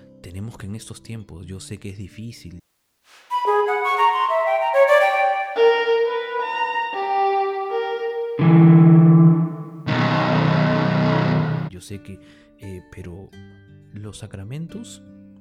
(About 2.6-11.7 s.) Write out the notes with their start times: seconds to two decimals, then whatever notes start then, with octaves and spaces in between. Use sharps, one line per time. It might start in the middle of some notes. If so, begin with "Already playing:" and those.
3.31 B5
3.46 G#4
3.67 F#5
3.84 C#6
3.98 A#5
4.13 C6
4.30 E5
4.46 G5
4.61 A#5
4.73 C#5
4.88 D5
5.01 G5
5.56 A#4
6.06 B4
6.42 A#5
6.94 G4
7.70 A#4
8.39 D3 E3
9.87 B1 D#3